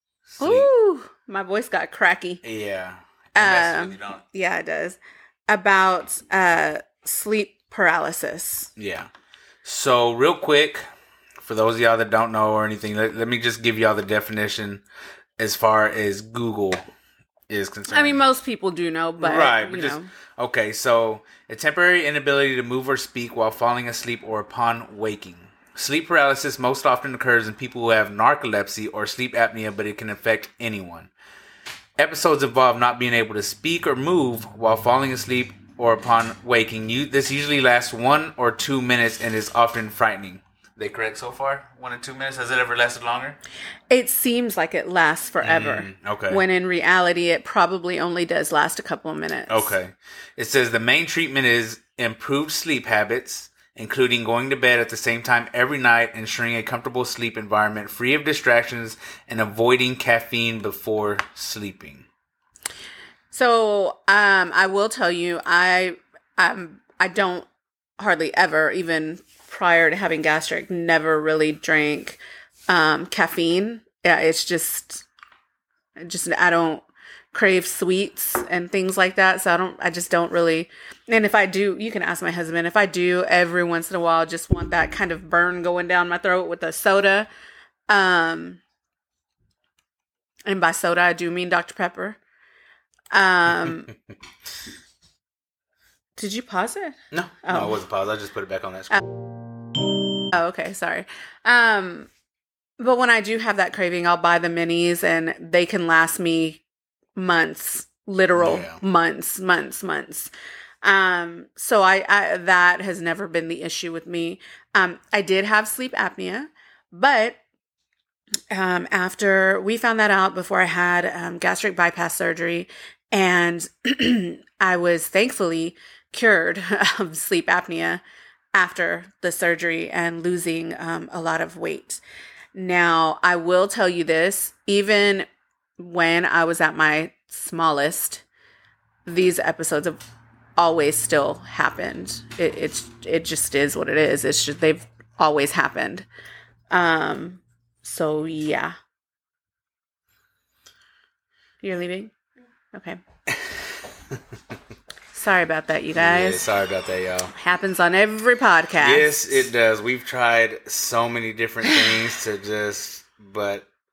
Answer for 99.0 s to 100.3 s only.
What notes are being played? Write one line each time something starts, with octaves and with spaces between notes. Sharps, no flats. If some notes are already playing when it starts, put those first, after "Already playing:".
Already playing: A#2 F3 A#3 G4
C3 G3 D#4 G4 G7